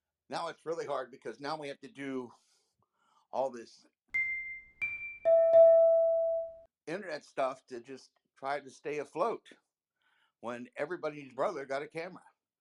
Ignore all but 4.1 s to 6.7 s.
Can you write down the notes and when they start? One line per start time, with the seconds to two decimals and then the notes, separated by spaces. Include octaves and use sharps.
4.14 C7
4.82 D7
5.25 E5
5.53 E5